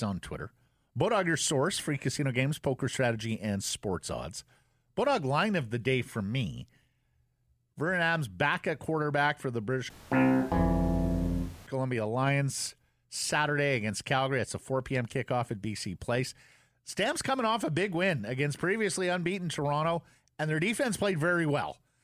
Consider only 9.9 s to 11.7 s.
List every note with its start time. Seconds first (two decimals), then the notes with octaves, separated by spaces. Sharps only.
10.12 C2 C3
10.52 G1 F2 E3